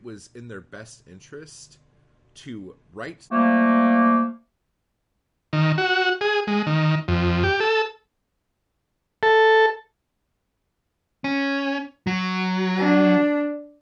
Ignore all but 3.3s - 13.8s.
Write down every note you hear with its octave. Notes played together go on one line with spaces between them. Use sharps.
F3 G3 A3 A#3
D#3
F#4
G#4
G#3
D#3
F2
G4
A4
A4
C#4
F#3
D4